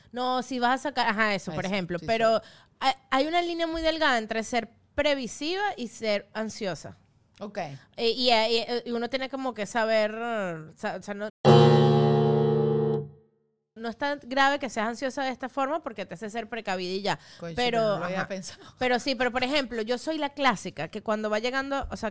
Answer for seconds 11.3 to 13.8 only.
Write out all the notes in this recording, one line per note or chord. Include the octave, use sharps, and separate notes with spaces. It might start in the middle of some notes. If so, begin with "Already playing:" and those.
D2 A#2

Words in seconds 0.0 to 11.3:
No, si vas a sacar, ajá, eso, por Eso, ejemplo. sí, pero hay una línea muy delgada entre ser previsiva y ser ansiosa. Ok. Eh, Y, y- y uno tiene como que saber, eh, o sea, o sea, no,